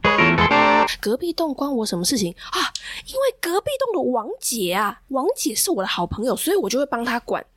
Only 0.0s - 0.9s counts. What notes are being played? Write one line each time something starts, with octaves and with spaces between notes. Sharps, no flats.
G#3 G#4 B4 C#5 B5
E2 A3 F4 A4 A#4
E2 G#3 A4 B4 C6
A3 D4 G4 C5 A#5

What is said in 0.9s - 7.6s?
隔壁栋关我什么事情啊？因为隔壁栋的王姐啊，王姐是我的好朋友，所以我就会帮她管。